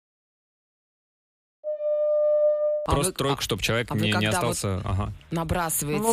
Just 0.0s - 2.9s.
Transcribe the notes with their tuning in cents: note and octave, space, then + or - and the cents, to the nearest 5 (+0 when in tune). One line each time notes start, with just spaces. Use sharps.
D5 +35